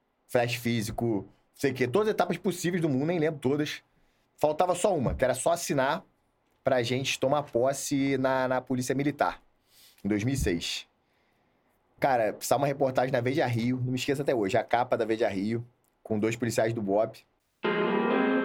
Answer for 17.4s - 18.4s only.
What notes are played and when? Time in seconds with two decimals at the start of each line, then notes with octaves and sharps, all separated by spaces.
17.64 F3 G#3
17.87 G3 A#3
18.10 G#3 C4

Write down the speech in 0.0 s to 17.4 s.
flash físico, sei o quê, todas as etapas possíveis do mundo, nem lembro todas. Faltava só uma, que era só assinar pra gente tomar posse na, na Polícia Militar, em 2006. Cara, saiu uma reportagem na Veja Rio, não me esqueça até hoje, a capa da Veja Rio, com dois policiais do BOP,